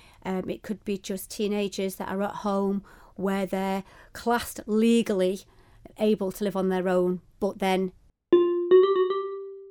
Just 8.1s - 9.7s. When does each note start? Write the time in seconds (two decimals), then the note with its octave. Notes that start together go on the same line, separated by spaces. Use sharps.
8.33 F4
8.71 F#4
8.83 G4
8.96 F#4
9.10 G4